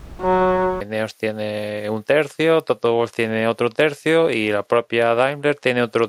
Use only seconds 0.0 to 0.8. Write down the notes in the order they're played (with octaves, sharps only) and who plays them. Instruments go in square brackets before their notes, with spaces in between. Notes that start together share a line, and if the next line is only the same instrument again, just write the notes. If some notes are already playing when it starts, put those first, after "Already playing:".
[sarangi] F#3